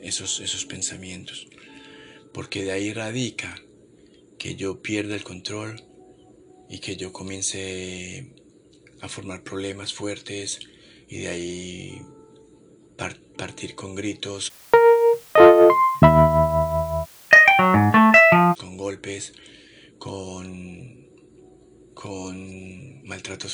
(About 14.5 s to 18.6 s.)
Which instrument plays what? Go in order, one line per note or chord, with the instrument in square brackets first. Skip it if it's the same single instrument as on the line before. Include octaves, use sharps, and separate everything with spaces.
[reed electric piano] A#4
F4 A4 D#5
C6
D#2 E5 B5
[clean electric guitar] D#5
G5
F#3
G#2
A3
E5
F3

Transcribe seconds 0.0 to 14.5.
esos, esos pensamientos, porque de ahí radica que yo pierda el control y que yo comience a formar problemas fuertes y de ahí partir con gritos,